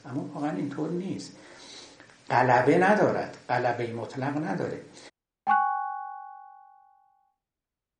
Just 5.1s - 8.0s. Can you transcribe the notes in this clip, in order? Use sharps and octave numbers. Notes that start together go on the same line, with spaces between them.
G5 G#5 C#6 F#6